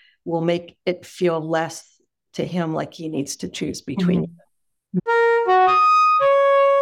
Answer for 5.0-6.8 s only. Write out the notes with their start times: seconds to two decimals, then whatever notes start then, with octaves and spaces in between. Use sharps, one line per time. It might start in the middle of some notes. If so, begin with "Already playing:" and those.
5.08 A#4
5.47 F#4
5.67 D#6
6.21 C#5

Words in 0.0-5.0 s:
will make it feel less to him like he needs to choose between. Mm-hmm.